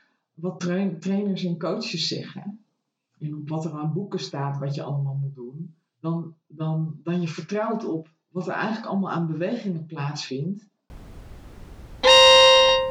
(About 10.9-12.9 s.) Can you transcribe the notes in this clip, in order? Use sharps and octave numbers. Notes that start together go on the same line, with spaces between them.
C5 A#5